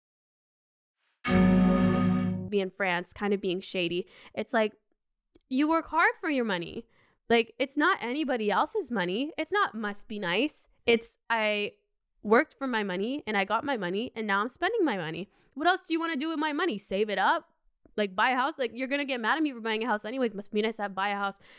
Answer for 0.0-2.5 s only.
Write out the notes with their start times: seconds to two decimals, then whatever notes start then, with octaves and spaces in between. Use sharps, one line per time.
1.26 G#1 F#3 B3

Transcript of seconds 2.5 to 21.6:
be in France, kind of being shady. It's like, you work hard for your money. Like, it's not anybody else's money. It's not must be nice. It's, I worked for my money and I got my money and now I'm spending my money. What else do you want to do with my money? Save it up? Like buy a house? Like you're gonna get mad at me for buying a house anyways. Must be nice to buy a house.